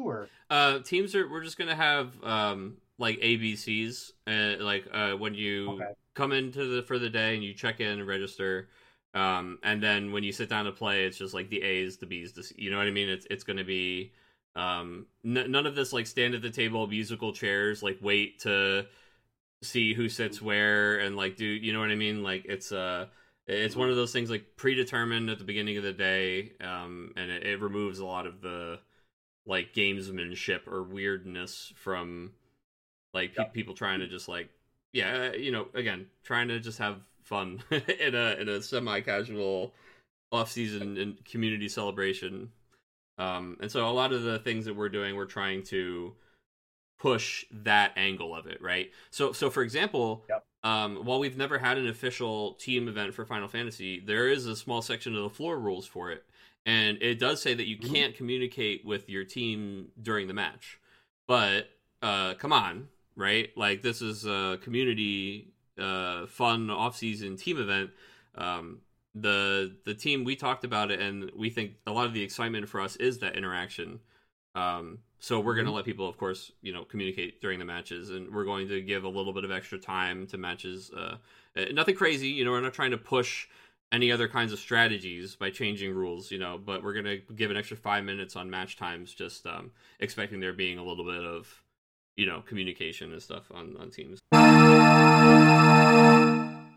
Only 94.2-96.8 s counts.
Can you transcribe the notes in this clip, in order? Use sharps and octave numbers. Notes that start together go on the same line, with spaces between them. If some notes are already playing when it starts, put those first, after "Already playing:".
D#3 A#3 A5 E6 D#7